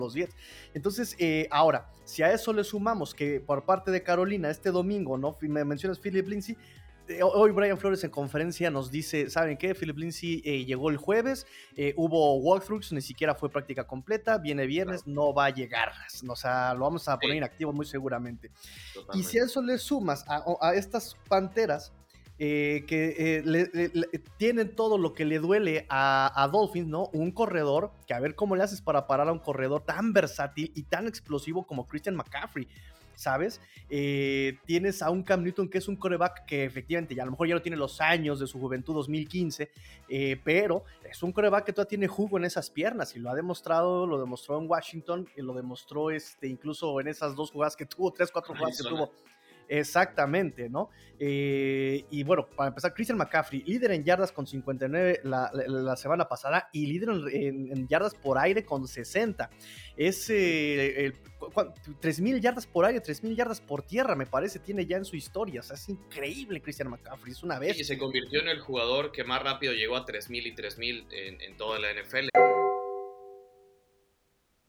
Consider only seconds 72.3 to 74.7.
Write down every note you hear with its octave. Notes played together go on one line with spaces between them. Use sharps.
G4 B4 F#5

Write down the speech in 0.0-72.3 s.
los Jets. Entonces, eh, ahora, si a eso le sumamos que por parte de Carolina este domingo, ¿no? Me mencionas Philip Lindsay hoy Brian Flores en conferencia nos dice, ¿saben qué? Philip Lindsay eh, llegó el jueves, eh, hubo walkthroughs, ni siquiera fue práctica completa, viene viernes, no va a llegar. O sea, lo vamos a poner inactivo muy seguramente. Y si a eso le sumas a, estas panteras, que tienen todo lo que le duele a, a, Dolphins, ¿no? Un corredor, que a ver cómo le haces para parar a un corredor tan versátil y tan explosivo como Christian McCaffrey. ¿sabes? Eh, tienes a un Cam Newton que es un coreback que efectivamente ya a lo mejor ya no tiene los años de su juventud 2015, eh, pero es un coreback que todavía tiene jugo en esas piernas y lo ha demostrado, lo demostró en Washington y lo demostró este, incluso en esas dos jugadas que tuvo, tres, cuatro jugadas que tuvo Exactamente, ¿no? Eh, y bueno, para empezar, Christian McCaffrey, líder en yardas con 59 la, semana pasada y líder en, yardas por aire con 60. Es eh, 3.000 yardas por aire, 3.000 yardas por tierra, me parece, tiene ya en su historia. O sea, es increíble Christian McCaffrey, es una vez. Y se convirtió en el jugador que más rápido llegó a 3.000 y 3.000 en, en toda la NFL